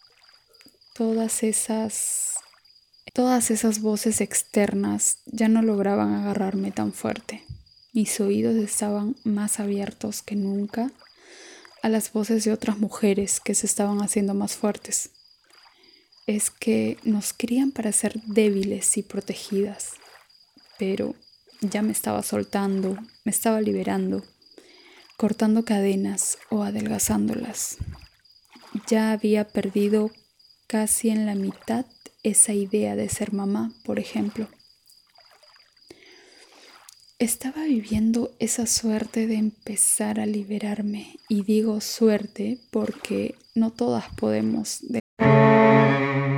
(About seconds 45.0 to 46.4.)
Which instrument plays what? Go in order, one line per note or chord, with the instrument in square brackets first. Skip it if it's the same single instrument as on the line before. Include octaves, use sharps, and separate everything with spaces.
[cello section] C#3 [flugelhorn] A3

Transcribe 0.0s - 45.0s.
Todas esas todas esas voces externas ya no lograban agarrarme tan fuerte. Mis oídos estaban más abiertos que nunca a las voces de otras mujeres que se estaban haciendo más fuertes. Es que nos crían para ser débiles y protegidas, pero ya me estaba soltando, me estaba liberando, cortando cadenas o adelgazándolas. Ya había perdido casi en la mitad esa idea de ser mamá, por ejemplo. Estaba viviendo esa suerte de empezar a liberarme y digo suerte porque no todas podemos de